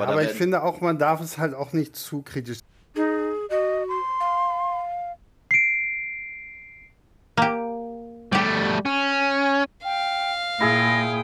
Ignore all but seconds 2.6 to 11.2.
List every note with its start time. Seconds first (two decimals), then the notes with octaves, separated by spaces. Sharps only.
2.96 D#4 G#4
3.50 F#4 D#5
3.88 C6
4.20 F5
5.51 C7 D7
7.37 A#3 G4
8.33 G3 A3 G4 D5
8.86 C#4
9.85 F5 G5
10.61 A#2 E4 G#4 G5 D#6 A#6